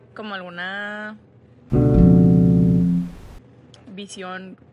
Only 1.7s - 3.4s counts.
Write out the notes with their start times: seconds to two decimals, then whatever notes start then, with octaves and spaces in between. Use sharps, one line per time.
1.72 C#2 B2 D3
1.94 F3 C4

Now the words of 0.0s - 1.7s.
como alguna